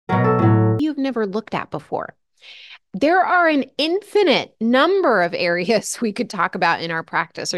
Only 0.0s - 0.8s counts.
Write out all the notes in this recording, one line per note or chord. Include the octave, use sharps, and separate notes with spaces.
B2 F#3 A#4
A4
A2 F#3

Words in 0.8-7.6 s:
you've never looked at before. There are an infinite number of areas we could talk about in our practice or